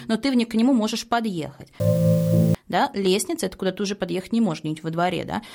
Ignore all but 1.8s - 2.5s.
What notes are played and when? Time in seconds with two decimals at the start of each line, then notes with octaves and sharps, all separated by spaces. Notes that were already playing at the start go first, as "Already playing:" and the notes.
Already playing: A2 E3 C5 D5
1.94 A2 E3
2.32 A2 E3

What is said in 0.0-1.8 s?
но ты в к нему можешь подъехать.